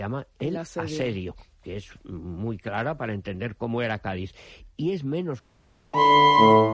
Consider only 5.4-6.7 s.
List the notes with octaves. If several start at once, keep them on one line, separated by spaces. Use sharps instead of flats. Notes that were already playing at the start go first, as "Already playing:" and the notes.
D3 B5 C6
A2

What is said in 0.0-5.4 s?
llama El, asedio. que es muy clara para entender cómo era Cádiz. Y es menos